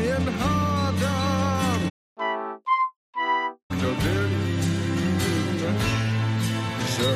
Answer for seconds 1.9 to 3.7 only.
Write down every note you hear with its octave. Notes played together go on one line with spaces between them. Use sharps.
A3 C#4 E4 G4 B5
C6
B3 E4 G4 B5